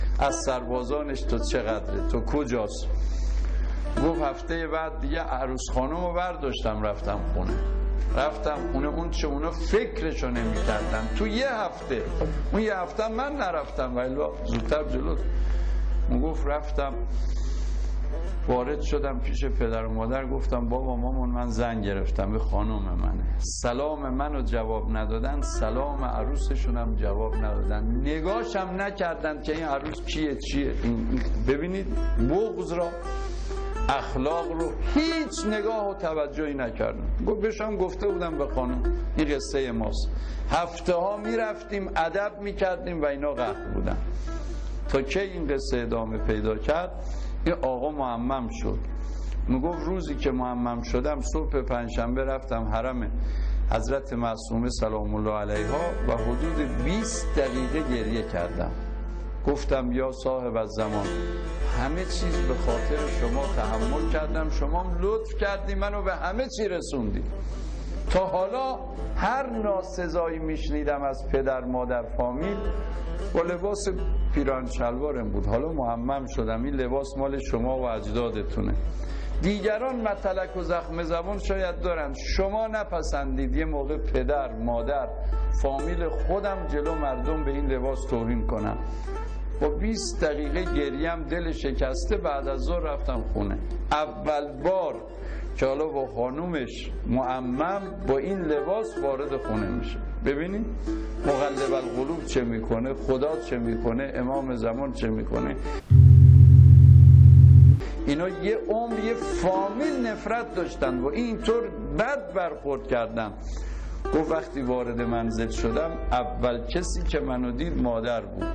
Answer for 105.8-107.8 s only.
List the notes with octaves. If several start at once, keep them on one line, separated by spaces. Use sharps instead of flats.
F2 G#2 C3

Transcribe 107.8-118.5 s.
اینا یه عمر یه فامیل نفرت داشتن و اینطور بد برخورد کردن. گفت وقتی وارد منزل شدم اول کسی که منو دید مادر بود.